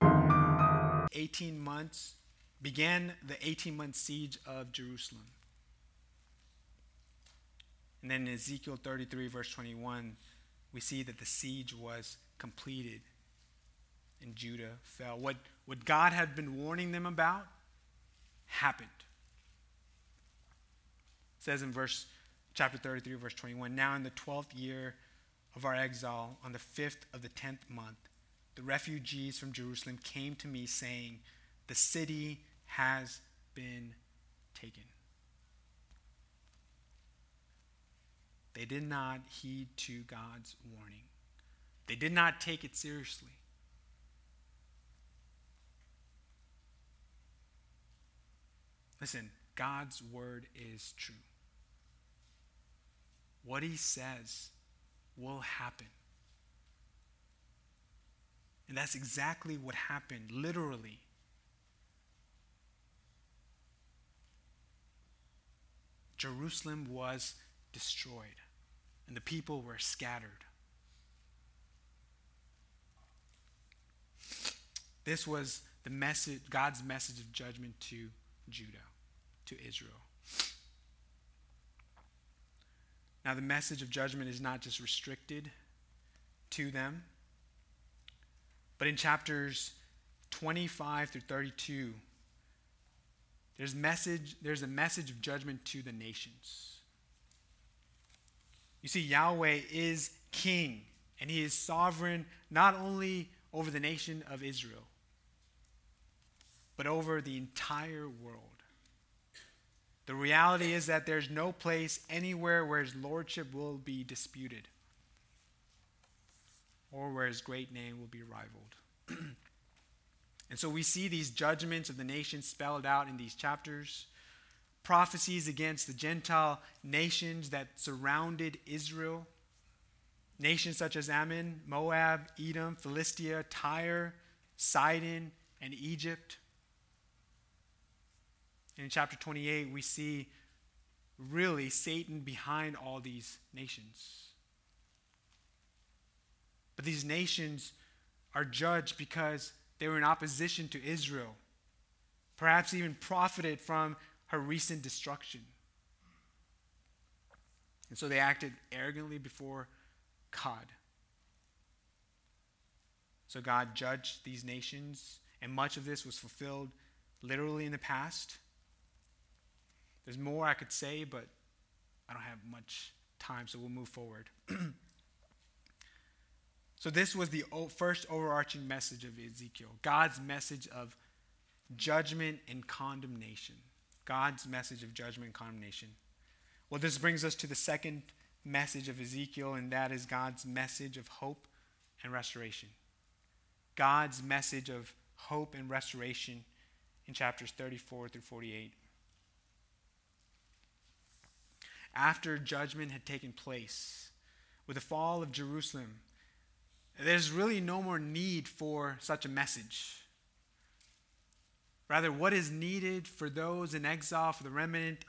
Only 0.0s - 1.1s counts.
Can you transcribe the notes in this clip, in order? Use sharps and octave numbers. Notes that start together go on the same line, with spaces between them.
G1 F2 D#3 C6
D6
D#6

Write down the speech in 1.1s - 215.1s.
18 months, began the 18 month siege of Jerusalem. And then in Ezekiel 33, verse 21, we see that the siege was completed and Judah fell. What, what God had been warning them about happened. It says in verse chapter 33, verse 21, Now in the twelfth year of our exile, on the fifth of the tenth month, the refugees from Jerusalem came to me saying, The city has been taken. They did not heed to God's warning. They did not take it seriously. Listen, God's word is true. What he says will happen. And that's exactly what happened, literally. Jerusalem was destroyed, and the people were scattered. This was the message, God's message of judgment to Judah, to Israel. Now, the message of judgment is not just restricted to them, but in chapters 25 through 32, there's, message, there's a message of judgment to the nations. You see, Yahweh is king, and he is sovereign not only over the nation of Israel, but over the entire world. The reality is that there's no place anywhere where his lordship will be disputed or where his great name will be rivaled. and so we see these judgments of the nations spelled out in these chapters prophecies against the Gentile nations that surrounded Israel. Nations such as Ammon, Moab, Edom, Philistia, Tyre, Sidon, and Egypt. In chapter 28, we see really Satan behind all these nations. But these nations are judged because they were in opposition to Israel, perhaps even profited from her recent destruction. And so they acted arrogantly before God. So God judged these nations, and much of this was fulfilled literally in the past. There's more I could say, but I don't have much time, so we'll move forward. so, this was the first overarching message of Ezekiel God's message of judgment and condemnation. God's message of judgment and condemnation. Well, this brings us to the second message of Ezekiel, and that is God's message of hope and restoration. God's message of hope and restoration in chapters 34 through 48. After judgment had taken place, with the fall of Jerusalem, there's really no more need for such a message. Rather, what is needed for those in exile, for the remnant,